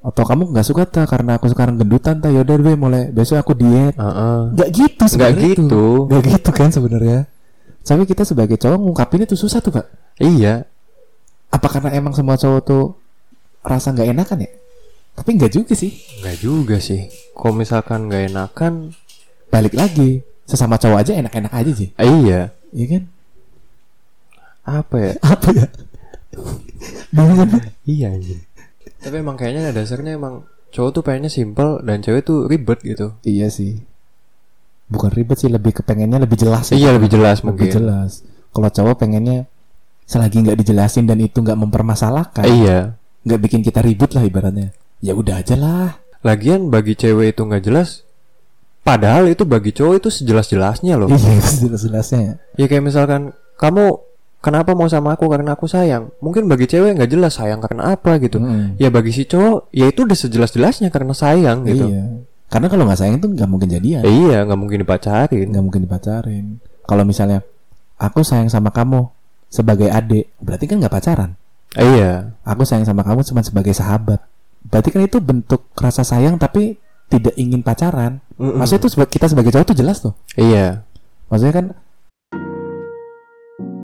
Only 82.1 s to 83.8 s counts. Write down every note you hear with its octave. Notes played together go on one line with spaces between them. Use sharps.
F#2 D#3 F#3 B3 E4 A#4
B2 F#3 A#3 C#4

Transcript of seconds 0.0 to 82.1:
atau kamu nggak suka ta karena aku sekarang gendutan ta ya udah deh mulai besok aku diet Heeh. nggak gitu Nggak sebenarnya tuh. gitu. nggak gitu kan sebenarnya tapi kita sebagai cowok ngungkapinnya tuh susah tuh pak Iya. apa karena emang semua cowok tuh rasa nggak enakan ya tapi nggak juga sih Nggak juga sih. Kalau misalkan nggak enakan, balik lagi sesama cowok aja enak-enak aja sih eh, iya. iya kan Apa ya? apa ya bingung kan iya. Tapi emang kayaknya dasarnya emang cowok tuh pengennya simple dan cewek tuh ribet gitu. iya sih bukan ribet sih lebih kepengennya lebih jelas ya. Iya lebih jelas lebih mungkin. jelas kalau cowok pengennya selagi nggak dijelasin dan itu nggak mempermasalahkan Eh, iya. nggak bikin kita ribut lah ibaratnya ya udah aja lah Lagian bagi cewek itu nggak jelas. Padahal itu bagi cowok itu sejelas-jelasnya loh. iya jelas-jelasnya Ya kayak misalkan kamu kenapa mau sama aku karena aku sayang. Mungkin bagi cewek nggak jelas sayang karena apa gitu. Mm. Ya bagi si cowok ya itu udah sejelas-jelasnya karena sayang gitu. Iya. Karena kalau nggak sayang tuh nggak mungkin jadian. Eh, iya nggak mungkin dipacarin. Nggak mungkin dipacarin. Kalau misalnya aku sayang sama kamu sebagai adik, berarti kan nggak pacaran. Eh, iya. Aku sayang sama kamu cuma sebagai sahabat. Berarti kan itu bentuk rasa sayang tapi tidak ingin pacaran. Mm-mm. Maksudnya itu kita sebagai cowok tuh jelas tuh. Iya. Maksudnya kan